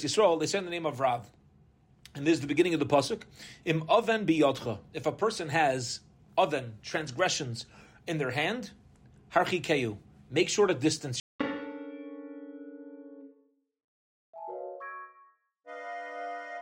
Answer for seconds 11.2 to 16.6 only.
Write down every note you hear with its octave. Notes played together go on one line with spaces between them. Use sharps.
C#4 D4 A4 A#4
E5 G#5 A5
F#4 A#4 B4 C#5 D#5 F5
C#6 E6 G#6 A#6 D7
D4 B4 D#5 F5